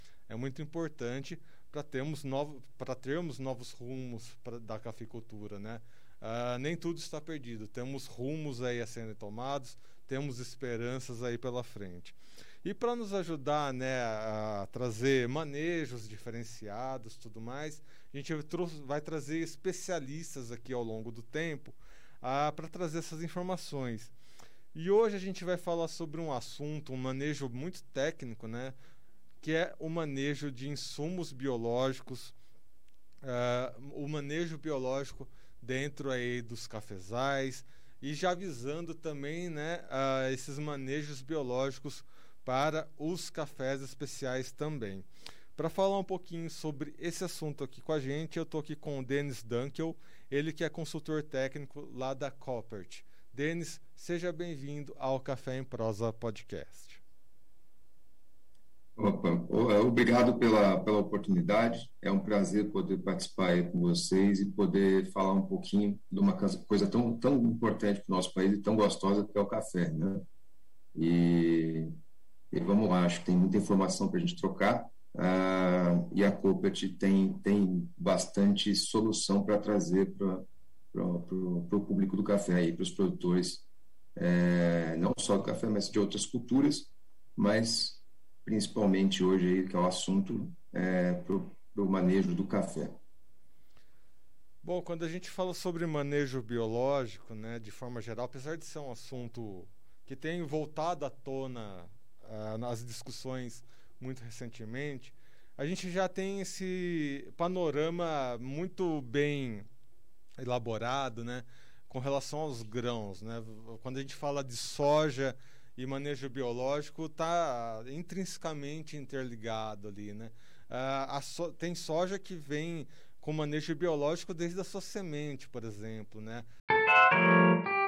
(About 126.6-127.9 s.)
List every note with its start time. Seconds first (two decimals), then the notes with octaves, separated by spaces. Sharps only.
126.70 A4
126.87 C5 E5 F#5
127.11 F3 G3 A3 A#4 C#5
127.66 G4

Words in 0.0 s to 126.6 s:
é muito importante para termos, novo, termos novos rumos pra, da cafeicultura, né? Uh, nem tudo está perdido, temos rumos aí a serem tomados, temos esperanças aí pela frente. E para nos ajudar né, a trazer manejos diferenciados tudo mais, a gente vai trazer especialistas aqui ao longo do tempo uh, para trazer essas informações. E hoje a gente vai falar sobre um assunto, um manejo muito técnico, né? Que é o manejo de insumos biológicos, uh, o manejo biológico dentro aí dos cafezais e já visando também né, uh, esses manejos biológicos para os cafés especiais também. Para falar um pouquinho sobre esse assunto aqui com a gente, eu estou aqui com o Denis Dunkel, ele que é consultor técnico lá da Coppert. Denis, seja bem-vindo ao Café em Prosa Podcast. Opa, é, obrigado pela, pela oportunidade. É um prazer poder participar aí com vocês e poder falar um pouquinho de uma coisa tão, tão importante para o nosso país e tão gostosa que é o café, né? E, e vamos lá, acho que tem muita informação para a gente trocar. Ah, e a Coopert tem, tem bastante solução para trazer para o público do café e para os produtores, é, não só do café, mas de outras culturas, mas principalmente hoje aí, que é o assunto é, para o manejo do café. Bom, quando a gente fala sobre manejo biológico, né, de forma geral, apesar de ser um assunto que tem voltado à tona uh, nas discussões muito recentemente, a gente já tem esse panorama muito bem elaborado, né, com relação aos grãos, né? Quando a gente fala de soja e manejo biológico está intrinsecamente interligado ali, né? Ah, so, tem soja que vem com manejo biológico desde a sua semente, por exemplo, né?